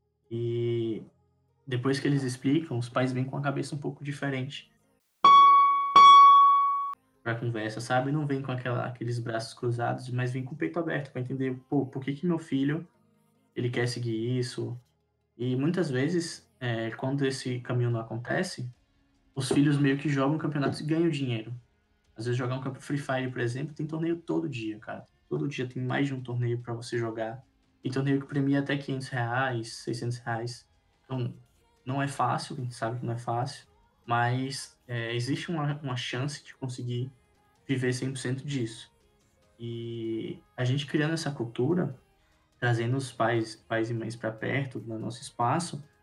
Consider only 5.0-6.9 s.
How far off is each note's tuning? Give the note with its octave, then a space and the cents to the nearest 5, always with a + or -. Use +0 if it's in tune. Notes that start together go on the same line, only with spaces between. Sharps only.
C#6 +20
C#6 +20